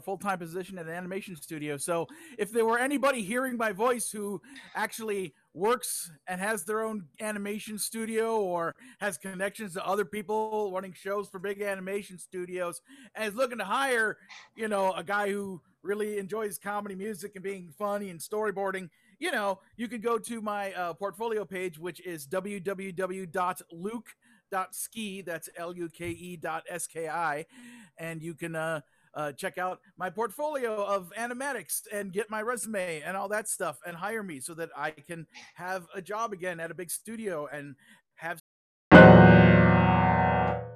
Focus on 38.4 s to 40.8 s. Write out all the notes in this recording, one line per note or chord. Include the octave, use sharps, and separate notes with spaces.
E2 A#2 F#3 C5 D#5 F#6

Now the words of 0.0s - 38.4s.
a full time position at an animation studio. So, if there were anybody hearing my voice who actually works and has their own animation studio or has connections to other people running shows for big animation studios and is looking to hire, you know, a guy who really enjoys comedy music and being funny and storyboarding, you know, you could go to my uh, portfolio page, which is www.luke dot ski that's l-u-k-e dot s-k-i and you can uh, uh, check out my portfolio of animatics and get my resume and all that stuff and hire me so that i can have a job again at a big studio and have